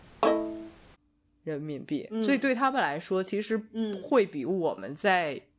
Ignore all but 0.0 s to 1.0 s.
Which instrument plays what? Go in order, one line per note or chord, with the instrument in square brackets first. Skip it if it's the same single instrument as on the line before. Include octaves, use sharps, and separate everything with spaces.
[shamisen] A3 E4 D#5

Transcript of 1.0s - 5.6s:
人民币，所以对他们来说，其实嗯。会比我们在